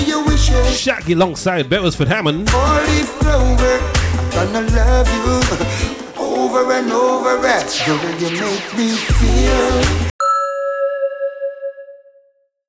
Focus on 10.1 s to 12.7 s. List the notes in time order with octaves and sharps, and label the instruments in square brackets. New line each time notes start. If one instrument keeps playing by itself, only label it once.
[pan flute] C#5 [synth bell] E6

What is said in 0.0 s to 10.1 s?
your wishes? Shaggy alongside Beresford Hammond. Four leaf clover, I'm gonna love you over and over again. The way you make me feel